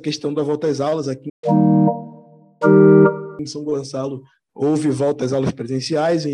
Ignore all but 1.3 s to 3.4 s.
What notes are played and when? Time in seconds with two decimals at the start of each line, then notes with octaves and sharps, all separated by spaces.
1.45 D#3 G3 A#3 D#4
2.63 D#3 G3 D#4 G4 A#4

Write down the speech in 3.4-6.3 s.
em São Gonçalo houve volta às aulas presenciais, em